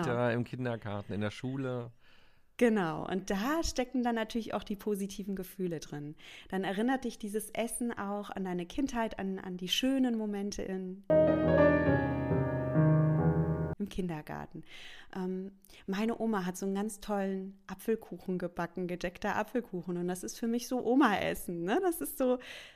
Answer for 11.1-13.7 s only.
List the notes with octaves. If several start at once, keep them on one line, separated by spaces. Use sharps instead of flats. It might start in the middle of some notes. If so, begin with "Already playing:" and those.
Already playing: E1 E2 D#4 D#5
D#4 D#5
E2
C#5
D4 D5
C3 C#4 C#5
C3
D#3
E2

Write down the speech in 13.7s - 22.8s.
im Kindergarten. Ähm, meine Oma hat so einen ganz tollen Apfelkuchen gebacken, gedeckter Apfelkuchen. Und das ist für mich so Oma-Essen. Ne? Das ist so,